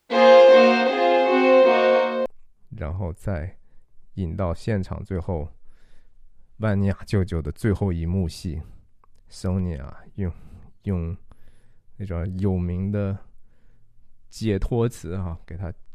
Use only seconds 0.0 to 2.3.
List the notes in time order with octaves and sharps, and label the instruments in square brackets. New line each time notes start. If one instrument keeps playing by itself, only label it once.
[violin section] A#3 F4 G#4 C5
A#3 D#4 F#4
C4 F4 G#4 C5
C4 F#4
A#3 D#4 F#4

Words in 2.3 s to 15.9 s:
然后再引到现场，最后万尼亚舅舅的最后一幕戏，Sonia 用 用那种有名的解脱词哈给他